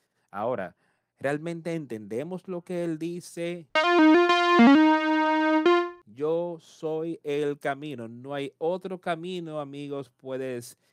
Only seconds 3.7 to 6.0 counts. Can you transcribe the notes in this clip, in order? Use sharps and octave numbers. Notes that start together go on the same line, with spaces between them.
D#4
F4
D#4
F4
F4
A#3
C#4
D#4
F4